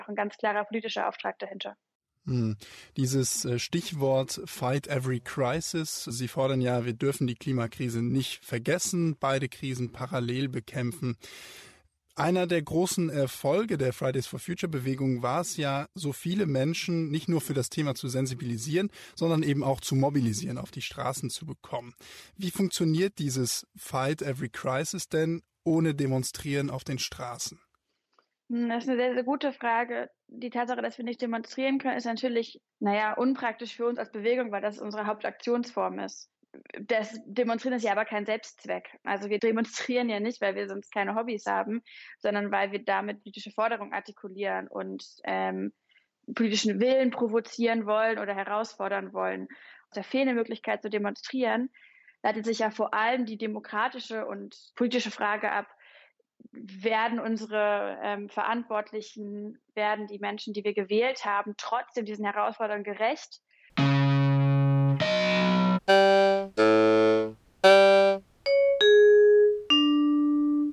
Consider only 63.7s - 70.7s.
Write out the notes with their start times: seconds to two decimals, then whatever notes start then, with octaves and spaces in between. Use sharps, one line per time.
63.79 C#3
65.01 F#3 D#5
65.89 G3
66.58 A2
67.64 G3
68.46 C#5
68.81 G#4
69.70 D4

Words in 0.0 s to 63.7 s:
auch ein ganz klarer politischer Auftrag dahinter. Hm. Dieses äh, Stichwort Fight Every Crisis. Sie fordern ja, wir dürfen die Klimakrise nicht vergessen, beide Krisen parallel bekämpfen. Einer der großen Erfolge der Fridays for Future Bewegung war es ja, so viele Menschen nicht nur für das Thema zu sensibilisieren, sondern eben auch zu mobilisieren, auf die Straßen zu bekommen. Wie funktioniert dieses Fight Every Crisis denn ohne Demonstrieren auf den Straßen? Hm, das ist eine sehr, sehr gute Frage. Die Tatsache, dass wir nicht demonstrieren können, ist natürlich, naja, unpraktisch für uns als Bewegung, weil das unsere Hauptaktionsform ist das Demonstrieren ist ja aber kein Selbstzweck. Also wir demonstrieren ja nicht, weil wir sonst keine Hobbys haben, sondern weil wir damit politische Forderungen artikulieren und ähm, politischen Willen provozieren wollen oder herausfordern wollen. Aus der fehlenden Möglichkeit zu demonstrieren, leitet sich ja vor allem die demokratische und politische Frage ab, werden unsere ähm, Verantwortlichen, werden die Menschen, die wir gewählt haben, trotzdem diesen Herausforderungen gerecht?